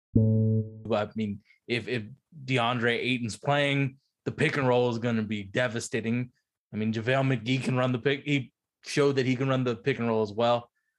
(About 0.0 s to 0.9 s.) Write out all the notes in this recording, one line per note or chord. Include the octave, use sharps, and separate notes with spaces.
A2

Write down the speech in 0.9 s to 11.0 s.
But I mean, if if DeAndre Ayton's playing, the pick and roll is gonna be devastating. I mean, JaVale McGee can run the pick. He showed that he can run the pick and roll as well.